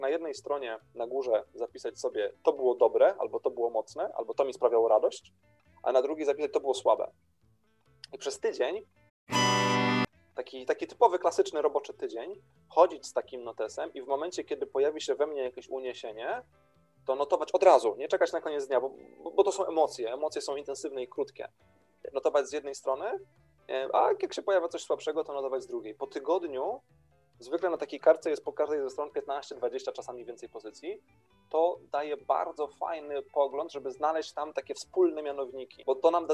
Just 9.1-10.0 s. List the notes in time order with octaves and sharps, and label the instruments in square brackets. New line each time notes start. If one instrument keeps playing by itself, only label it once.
[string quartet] B2 G3 B3 D4 B5